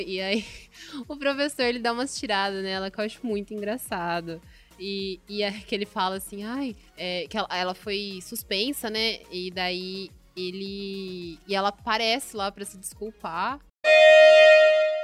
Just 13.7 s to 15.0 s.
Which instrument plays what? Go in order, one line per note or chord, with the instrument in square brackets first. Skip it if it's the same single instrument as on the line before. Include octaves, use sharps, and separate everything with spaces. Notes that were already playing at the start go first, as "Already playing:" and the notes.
[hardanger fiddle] D#5 F5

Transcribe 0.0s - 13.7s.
E aí o professor ele dá umas tiradas nela que eu acho muito engraçado. E, e é que ele fala assim, ai, é, que ela, ela foi suspensa, né? E daí ele. E ela aparece lá para se desculpar.